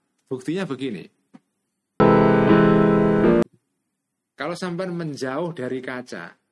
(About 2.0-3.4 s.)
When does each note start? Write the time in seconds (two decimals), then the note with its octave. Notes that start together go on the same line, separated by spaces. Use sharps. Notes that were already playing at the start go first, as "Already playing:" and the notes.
Already playing: C3 E3 G#3 A4 B4
2.47 C3 E3 G#3
3.23 F3 A#3 D4